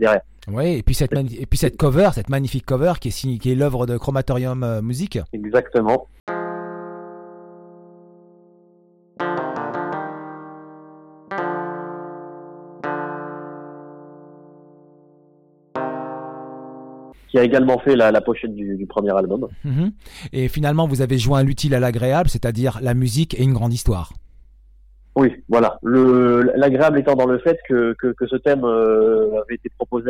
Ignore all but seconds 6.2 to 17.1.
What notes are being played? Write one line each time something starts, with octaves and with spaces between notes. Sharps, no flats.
F3 G#3
D3 F3
C3 D#3
A#2 D3
D3 F3
D#3 G3
G3
D3 F3
D3 F3
C3 D#3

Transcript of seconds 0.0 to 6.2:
derrière. Oui. Et puis cette, et puis cette cover, cette magnifique cover qui est signée- qui est l'œuvre de Chromatorium euh, Musique. Exactement.